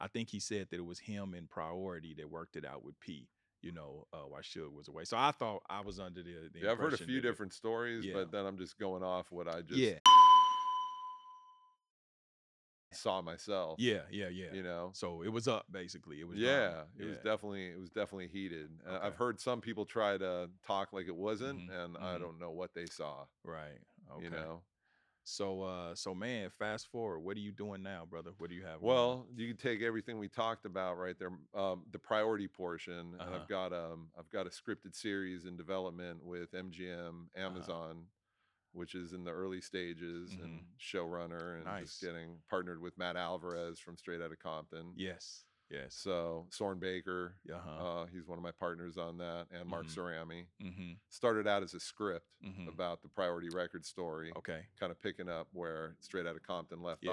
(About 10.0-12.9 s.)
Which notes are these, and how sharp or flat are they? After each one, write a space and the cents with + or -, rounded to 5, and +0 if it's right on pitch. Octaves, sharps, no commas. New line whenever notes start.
B5 +30